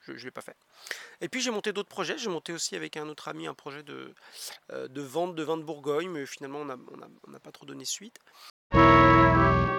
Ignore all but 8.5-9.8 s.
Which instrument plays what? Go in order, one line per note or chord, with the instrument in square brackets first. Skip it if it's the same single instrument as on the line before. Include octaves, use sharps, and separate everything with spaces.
[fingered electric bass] B1 E2 B2 [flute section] E4 [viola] A#4 C#5
[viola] G4 C#5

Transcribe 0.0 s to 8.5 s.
Je ne l'ai pas fait. Et puis j'ai monté d'autres projets. J'ai monté aussi avec un autre ami un projet de, euh, vente de vin de Bourgogne, mais finalement on n'a pas trop donné suite.